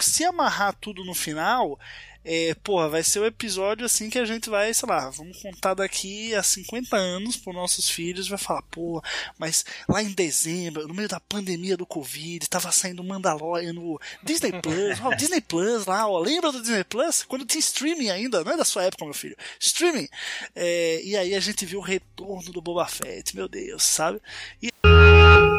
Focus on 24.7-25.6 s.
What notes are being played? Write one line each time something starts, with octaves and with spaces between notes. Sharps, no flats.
E2 G#4 D#6 F6